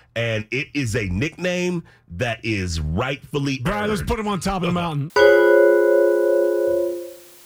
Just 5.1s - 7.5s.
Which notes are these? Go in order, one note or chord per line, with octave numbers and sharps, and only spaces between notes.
F4 G#4 C5 C#5 B5 F#6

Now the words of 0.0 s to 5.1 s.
and it is a nickname that is rightfully. Brian, let's put him on top of the mountain.